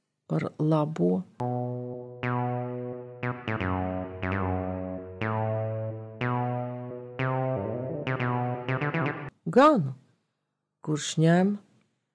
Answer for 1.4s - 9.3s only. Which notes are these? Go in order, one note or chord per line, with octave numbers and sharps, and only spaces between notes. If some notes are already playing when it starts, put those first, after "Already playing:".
Already playing: B2
B2
B2
A2
F#2
F#2
G2
F#2
A2
B2
C3
G2
A2
B2
C3
E3
D3
C3
B2
C3
D3
E3
C3
D3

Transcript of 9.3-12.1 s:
ganu, kurš ņem